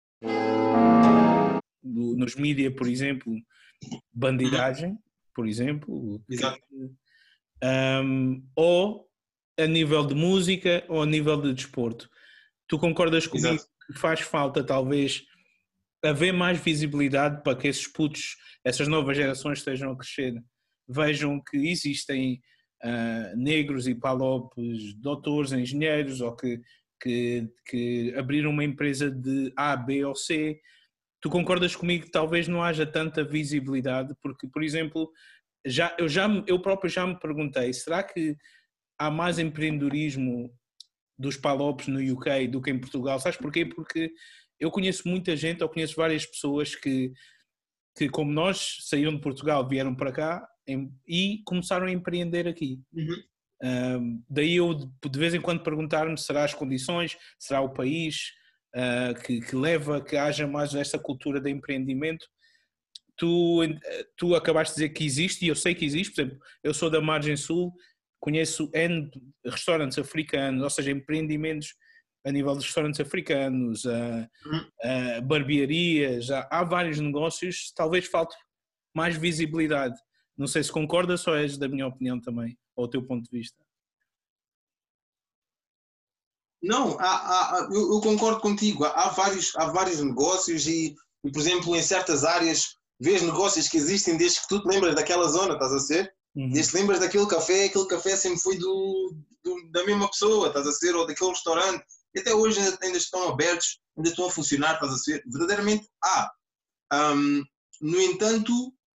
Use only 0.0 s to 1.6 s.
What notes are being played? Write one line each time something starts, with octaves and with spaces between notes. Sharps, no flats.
A2 C4 G#4
E3 G3 A#3 C4
D#4 G#4